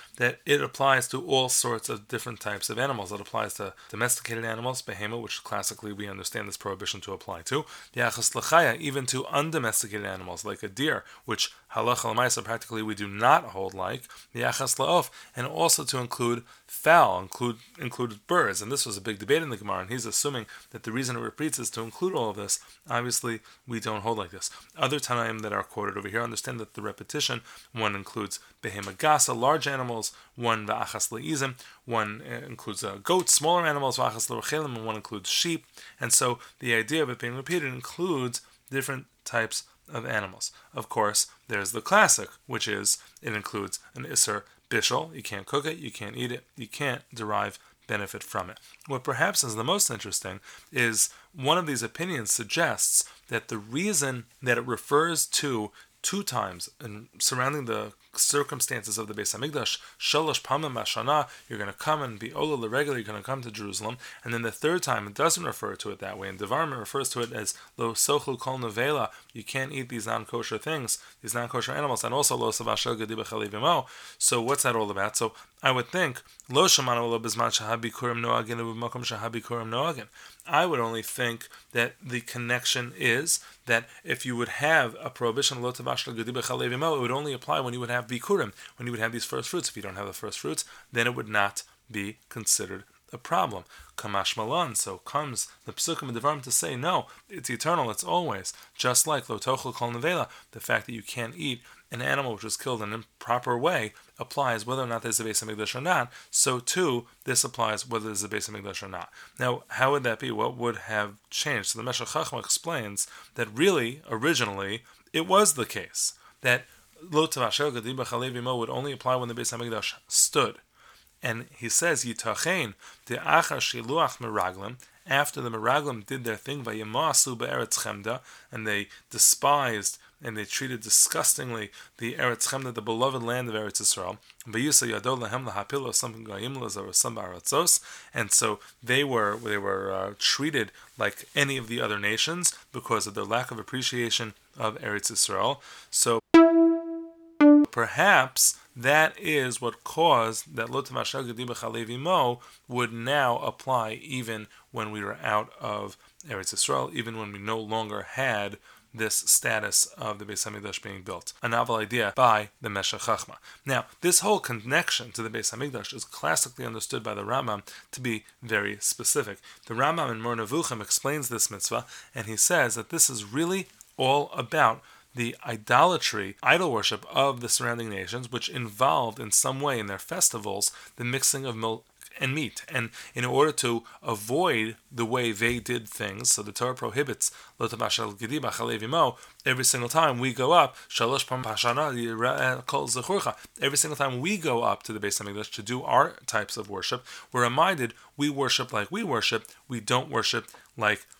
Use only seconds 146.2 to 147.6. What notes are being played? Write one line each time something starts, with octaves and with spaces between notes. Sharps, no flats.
E4
D4